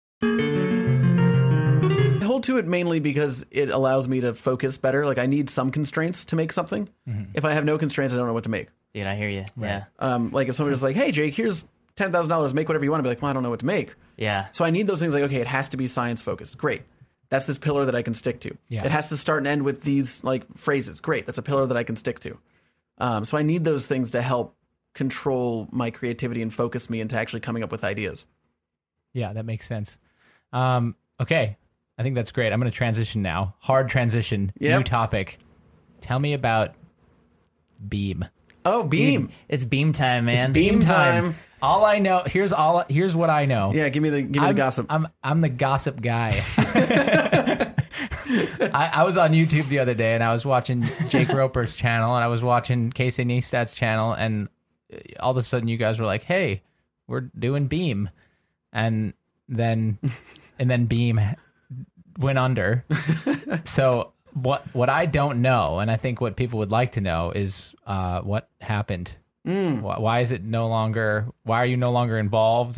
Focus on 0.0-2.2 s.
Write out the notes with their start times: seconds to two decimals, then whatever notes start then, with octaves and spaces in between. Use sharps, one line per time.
0.22 A#3 G#4
0.39 D3 A4
0.55 F#3
0.71 A#3
0.87 C3
1.03 F3
1.18 C3 A#4
1.34 C3
1.51 D#3
1.66 C3
1.82 D#3 F#4
1.90 G4
1.98 C3 G#4